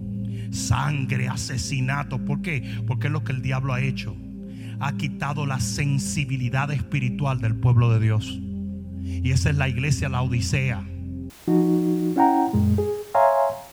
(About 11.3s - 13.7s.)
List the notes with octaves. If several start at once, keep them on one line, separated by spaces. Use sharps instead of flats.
F3 D#4 F#4
C#4 E4 F#5 G5 A#5
F#2 A#2 G#3
G#4
C#5 E5 F5 G#5 A#5 C6